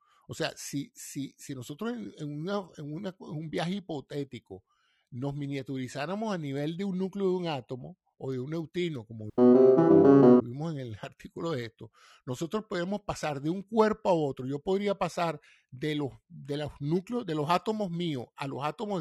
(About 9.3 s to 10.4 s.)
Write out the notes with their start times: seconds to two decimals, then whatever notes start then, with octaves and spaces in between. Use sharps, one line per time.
9.38 B2
9.55 C3
9.77 E3
9.90 G2
10.04 C#3
10.23 B2